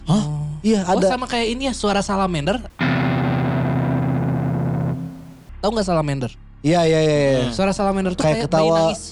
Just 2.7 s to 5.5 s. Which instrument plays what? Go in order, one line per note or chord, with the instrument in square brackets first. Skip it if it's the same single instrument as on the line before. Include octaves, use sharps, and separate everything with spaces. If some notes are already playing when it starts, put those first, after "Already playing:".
[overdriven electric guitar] E2 C3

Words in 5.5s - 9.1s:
Tahu nggak salamander? Iya, iya, iya, iya. Suara salamander tuh Kayak kayak, bayi ketawa. nangis.